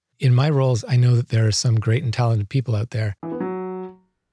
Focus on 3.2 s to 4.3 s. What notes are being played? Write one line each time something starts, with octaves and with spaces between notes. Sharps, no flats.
E3
B3
F#3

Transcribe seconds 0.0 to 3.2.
In my roles, I know that there are some great and talented people out there